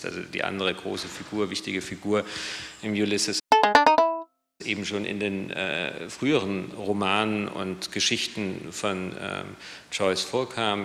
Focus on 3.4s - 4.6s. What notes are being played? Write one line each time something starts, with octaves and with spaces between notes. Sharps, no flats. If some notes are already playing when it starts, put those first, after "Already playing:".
A4
G#3
D4
D#4
E4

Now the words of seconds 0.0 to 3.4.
also die andere große Figur, wichtige Figur im Ulysses